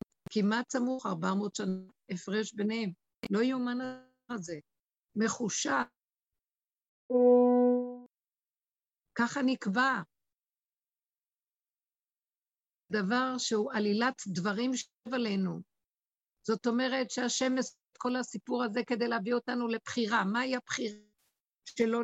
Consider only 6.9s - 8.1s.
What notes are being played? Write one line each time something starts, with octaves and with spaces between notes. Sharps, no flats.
B3 B4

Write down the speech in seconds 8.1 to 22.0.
ככה נקבע. דבר שהוא עלילת דברים שב עלינו. זאת אומרת שהשם כל הסיפור הזה כדי להביא אותנו לבחירה. מהי הבחירה? שלא